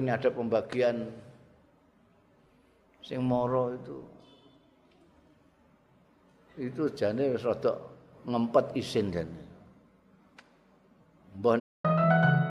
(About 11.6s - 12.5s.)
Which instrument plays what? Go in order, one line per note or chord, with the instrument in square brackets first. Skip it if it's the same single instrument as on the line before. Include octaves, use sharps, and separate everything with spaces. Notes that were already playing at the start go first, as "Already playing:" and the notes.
[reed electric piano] E3 [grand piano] D#5 D#6
[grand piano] E5 E6
[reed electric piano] E3
[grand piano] F#5 F#6
[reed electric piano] C#3 [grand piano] F#5 F#6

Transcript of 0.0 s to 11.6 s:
ini ada pembagian sing moro itu. Itu jane wis rada ngempet isin dan. Mbah